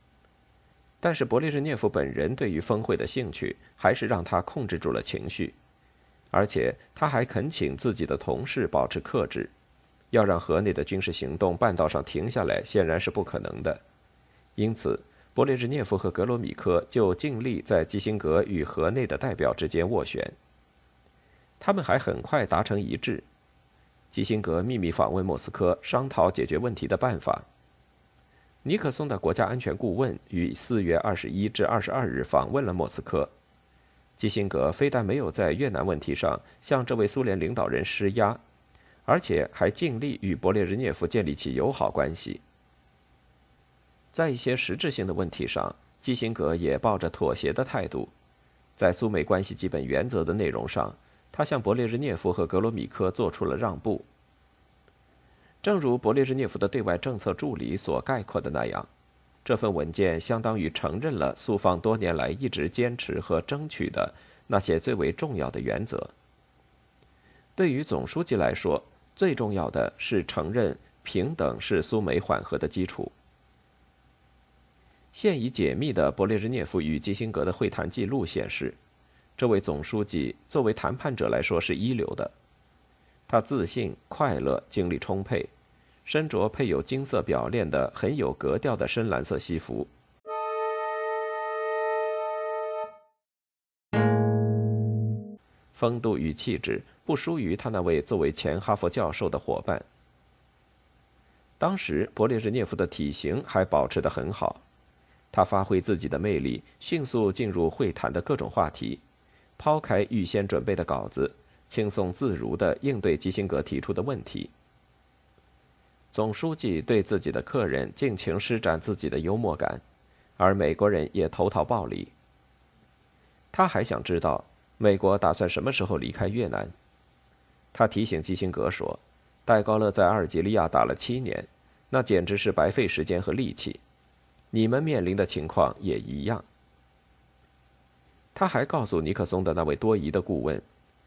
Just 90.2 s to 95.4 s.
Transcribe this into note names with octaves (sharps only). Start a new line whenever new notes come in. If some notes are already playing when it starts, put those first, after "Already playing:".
A4 D#5
A2 G#3 A#3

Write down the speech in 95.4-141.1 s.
风度与气质不输于他那位作为前哈佛教授的伙伴。当时勃列日涅夫的体型还保持得很好，他发挥自己的魅力，迅速进入会谈的各种话题，抛开预先准备的稿子，轻松自如地应对基辛格提出的问题。总书记对自己的客人尽情施展自己的幽默感。而美国人也投桃报李。他还想知道美国打算什么时候离开越南。他提醒基辛格说：“戴高乐在阿尔及利亚打了七年，那简直是白费时间和力气。你们面临的情况也一样。”他还告诉尼克松的那位多疑的顾问